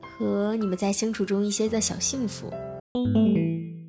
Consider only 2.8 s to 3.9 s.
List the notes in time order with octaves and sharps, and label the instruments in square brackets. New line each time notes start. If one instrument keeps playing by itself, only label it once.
[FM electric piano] B3
G#2
A3
G3
E3